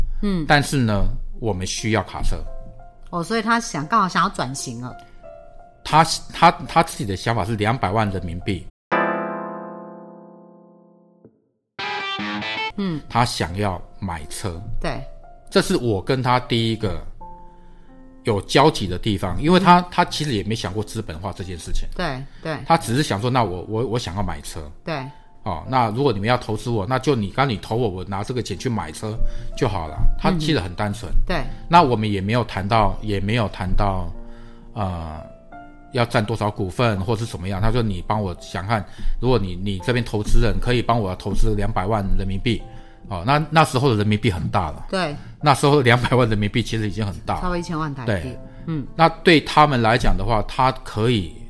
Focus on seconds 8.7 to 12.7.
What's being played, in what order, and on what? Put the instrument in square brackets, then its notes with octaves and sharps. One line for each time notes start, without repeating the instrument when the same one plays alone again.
[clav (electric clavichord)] F3 G#3 B3 C4 E4 D5
[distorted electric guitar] G3 G#4
G4
G#2
E4 A4
A4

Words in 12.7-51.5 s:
嗯，他想要买车。对，这是我跟他第一个。有交集的地方，因为他他其实也没想过资本化这件事情。对对，他只是想说，那我我我想要买车。对，哦，那如果你们要投资我，那就你刚你投我，我拿这个钱去买车就好了。他其实很单纯。对，那我们也没有谈到，也没有谈到，呃，要占多少股份或是怎么样。他说你帮我想看，如果你你这边投资人可以帮我投资两百万人民币。哦，那那时候的人民币很大了。对，那时候两百万人民币其实已经很大，超过一千万台币。嗯，那对他们来讲的话，他可以